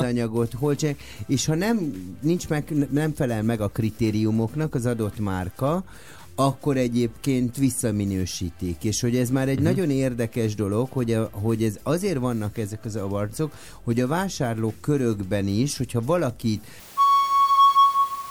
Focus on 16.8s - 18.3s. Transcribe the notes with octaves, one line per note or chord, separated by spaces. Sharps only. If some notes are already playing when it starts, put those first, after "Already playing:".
C#6